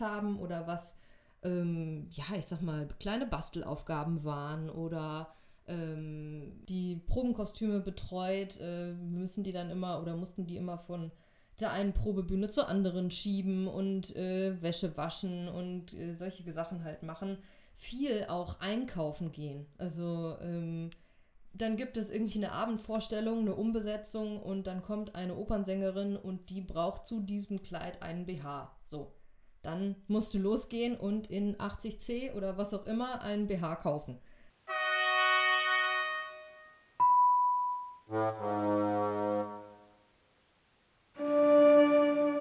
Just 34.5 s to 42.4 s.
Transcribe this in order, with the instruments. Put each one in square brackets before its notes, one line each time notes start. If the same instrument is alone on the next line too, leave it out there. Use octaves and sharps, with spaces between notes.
[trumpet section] F#4 [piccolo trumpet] D#5
[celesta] B5
[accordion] A2
G#2
[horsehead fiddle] D4 D5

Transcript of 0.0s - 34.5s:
haben oder was, ähm, ja, ich sag mal, kleine Bastelaufgaben waren oder ähm, die Probenkostüme betreut, äh, müssen die dann immer oder mussten die immer von der einen Probebühne zur anderen schieben und äh, Wäsche waschen und äh, solche Sachen halt machen. Viel auch einkaufen gehen. Also ähm, dann gibt es irgendwie eine Abendvorstellung, eine Umbesetzung und dann kommt eine Opernsängerin und die braucht zu diesem Kleid einen BH. So. Dann musst du losgehen und in 80C oder was auch immer einen BH kaufen.